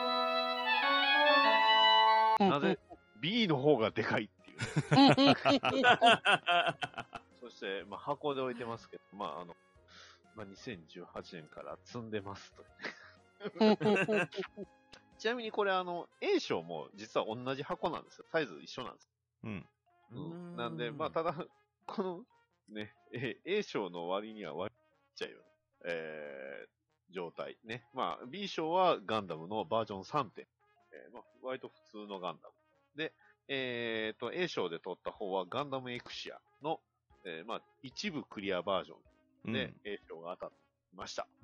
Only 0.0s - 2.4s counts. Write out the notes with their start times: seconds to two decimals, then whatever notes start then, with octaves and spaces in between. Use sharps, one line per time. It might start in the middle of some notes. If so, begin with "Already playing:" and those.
Already playing: B3 E5
0.55 B5
0.65 A5
0.74 G#5
0.82 C#4 F#5
1.03 G#5
1.14 D4
1.24 C#4 A5
1.44 A3 B5
2.06 C#6